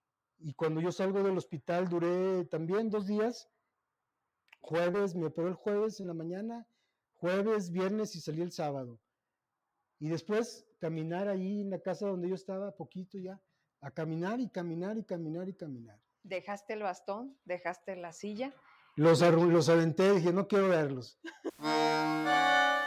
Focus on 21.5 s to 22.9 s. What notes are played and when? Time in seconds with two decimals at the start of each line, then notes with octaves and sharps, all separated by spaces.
21.61 D#3 A#3
22.25 C#4 D5 F#5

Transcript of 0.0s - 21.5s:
y cuando yo salgo del hospital duré también dos días. Jueves, me operó el jueves en la mañana, jueves, viernes y salí el sábado. Y después caminar ahí en la casa donde yo estaba, poquito ya, a caminar y caminar y caminar y caminar. Dejaste el bastón, dejaste la silla. Los, los aventé, dije, no quiero verlos.